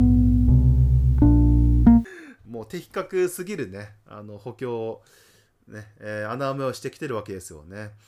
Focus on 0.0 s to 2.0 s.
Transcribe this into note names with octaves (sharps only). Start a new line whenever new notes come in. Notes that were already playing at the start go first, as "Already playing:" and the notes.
Already playing: A#1 G#2 B3
C2 B2
A#1 A#2 D4
A#3